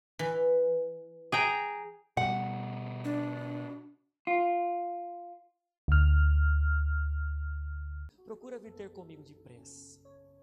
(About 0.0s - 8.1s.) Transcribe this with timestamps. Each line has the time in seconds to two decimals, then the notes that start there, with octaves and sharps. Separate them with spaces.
0.19 E3
1.32 G#4 G5 A#5
2.17 B2 G3 F#5
3.04 D4
4.27 F4
5.88 D2 F6